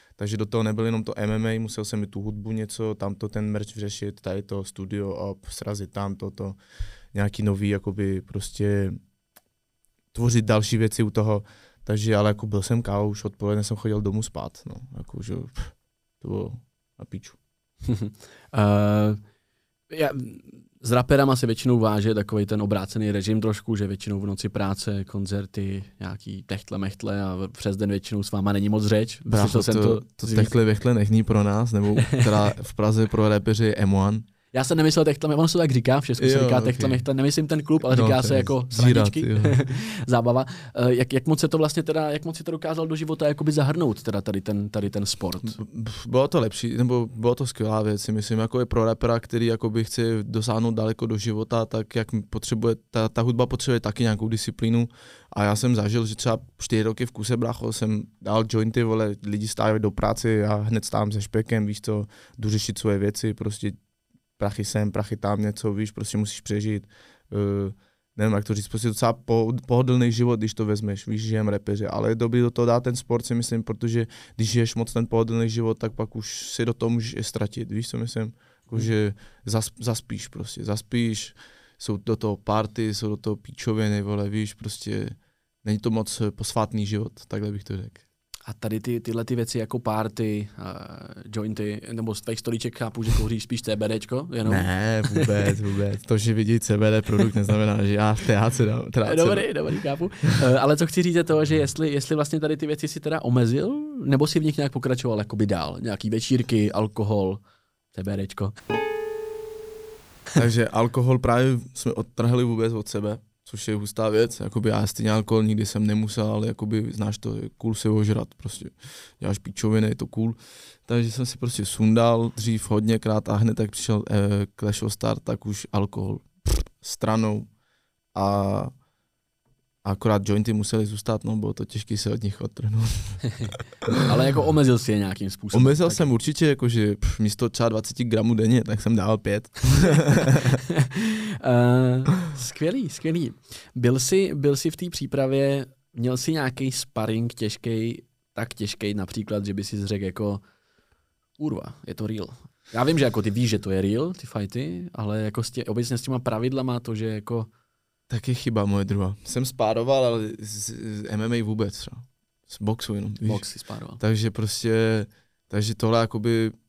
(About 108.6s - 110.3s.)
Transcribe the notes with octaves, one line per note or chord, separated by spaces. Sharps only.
G#4 A4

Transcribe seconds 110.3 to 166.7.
Takže alkohol právě jsme odtrhli vůbec od sebe což je hustá věc. Jakoby já stejně alkohol nikdy jsem nemusel, ale jakoby, znáš to, je cool si ožrat, prostě děláš píčoviny, je to cool. Takže jsem si prostě sundal dřív hodněkrát a hned tak přišel eh, Clash of Start, tak už alkohol pff, stranou a akorát jointy museli zůstat, no bylo to těžké se od nich odtrhnout. Ale jako omezil si je nějakým způsobem. Omezil tak. jsem určitě, jakože místo třeba 20 gramů denně, tak jsem dával pět. uh, skvělý, skvělý. Byl jsi, byl jsi v té přípravě, měl jsi nějaký sparring těžký, tak těžký například, že by si řekl jako urva, je to real. Já vím, že jako ty víš, že to je real, ty fighty, ale jako s tě, obecně s těma pravidlama to, že jako Taky chyba moje druhá. Jsem spároval, ale z, z MMA vůbec třeba. Z boxu jenom. Víš? Box si spároval. Takže prostě, takže tohle jakoby